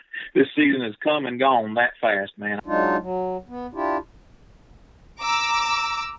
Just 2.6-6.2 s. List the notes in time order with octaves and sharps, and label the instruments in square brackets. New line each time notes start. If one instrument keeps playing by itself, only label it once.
[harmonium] F#3 G#3 D4 D#4 F4
F#3
B3
D4 E4 F4 G4
[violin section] A#5 D6 E6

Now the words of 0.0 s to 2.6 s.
this season has come and gone that fast, man.